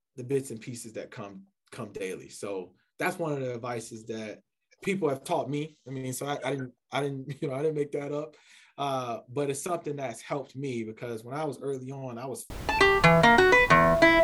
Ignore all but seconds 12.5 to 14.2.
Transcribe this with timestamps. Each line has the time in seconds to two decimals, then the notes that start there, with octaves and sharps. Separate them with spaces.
12.69 A5
12.81 G4
13.04 E3
13.23 A#3
13.38 F#4
13.52 B4
13.70 E2
14.02 E4